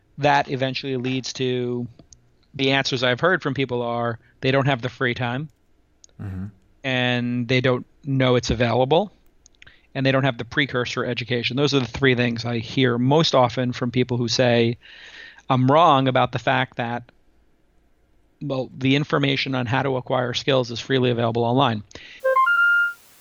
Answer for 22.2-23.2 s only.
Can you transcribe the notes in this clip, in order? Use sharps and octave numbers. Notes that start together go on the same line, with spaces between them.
C5
C6
F6
F6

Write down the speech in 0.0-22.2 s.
that eventually leads to the answers I've heard from people are they don't have the free time mm-hmm. and they don't know it's available and they don't have the precursor education. Those are the three things I hear most often from people who say, I'm wrong about the fact that well, the information on how to acquire skills is freely available online.